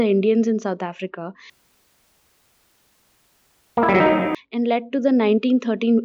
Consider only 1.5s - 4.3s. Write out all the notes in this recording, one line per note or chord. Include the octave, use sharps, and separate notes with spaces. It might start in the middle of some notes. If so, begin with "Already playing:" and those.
A#3
E4
G3
F#3
D#4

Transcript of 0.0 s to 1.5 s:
the Indians in South Africa